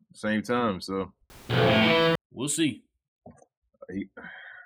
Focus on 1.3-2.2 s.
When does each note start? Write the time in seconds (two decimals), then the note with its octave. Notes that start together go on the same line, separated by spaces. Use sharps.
1.50 B1 F2
1.66 A2
1.82 E3 E4